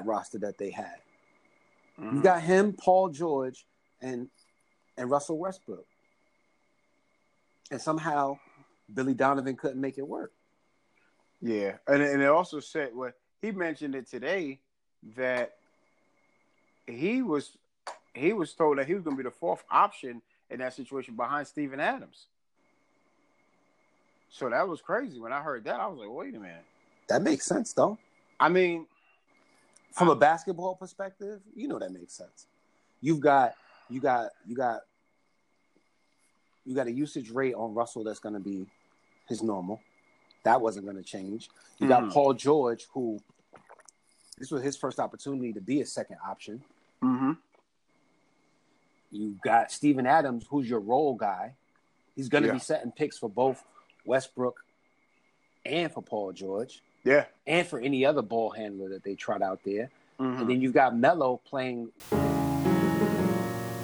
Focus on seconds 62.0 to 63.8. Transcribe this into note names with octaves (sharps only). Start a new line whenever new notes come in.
E2 C#3 E3 G#3
G#2 E3 F#3
G#3
G#3
A#2 F#3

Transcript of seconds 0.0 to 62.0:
roster that they had. Mhm. You got him, Paul George, and and Russell Westbrook. and somehow Billy Donovan couldn't make it work. Yeah, and and it also said well he mentioned it today that he was he was told that he was going to be the fourth option in that situation behind Steven Adams. So that was crazy. When I heard that, I was like, wait a minute. That makes sense, though. I mean, from a basketball perspective, you know that makes sense. You've got you got you got you got a usage rate on Russell that's going to be his normal. That wasn't going to change. You mm-hmm. got Paul George, who this was his first opportunity to be a second option. Mm-hmm. You got Steven Adams, who's your role guy. He's going to yeah. be setting picks for both Westbrook and for Paul George. Yeah. And for any other ball handler that they trot out there. Mm-hmm. And then you've got Melo playing